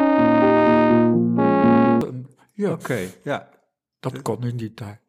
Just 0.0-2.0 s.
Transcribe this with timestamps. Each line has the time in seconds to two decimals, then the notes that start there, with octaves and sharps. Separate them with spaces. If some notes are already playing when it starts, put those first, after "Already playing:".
Already playing: C#4 D#4
0.18 A#2
0.42 G4
0.66 A#2
0.90 A#2
1.13 F3
1.38 G#3 C#4
1.63 A#2
1.85 A#2